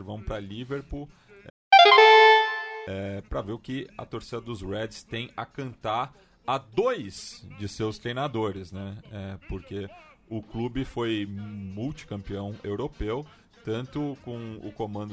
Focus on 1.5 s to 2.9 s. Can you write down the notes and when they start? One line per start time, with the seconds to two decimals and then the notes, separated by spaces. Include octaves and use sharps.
1.73 G5
1.79 F5
1.85 G#4
1.91 C6
1.98 A4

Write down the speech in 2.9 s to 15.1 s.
para ver o que a torcida dos Reds tem a cantar a dois de seus treinadores, né? É, porque o clube foi multicampeão europeu, tanto com o comando